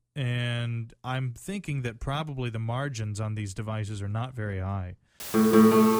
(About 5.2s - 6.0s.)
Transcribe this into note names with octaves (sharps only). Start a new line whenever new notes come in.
A2
A2
A3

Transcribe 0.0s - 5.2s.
And I'm thinking that probably the margins on these devices are not very high.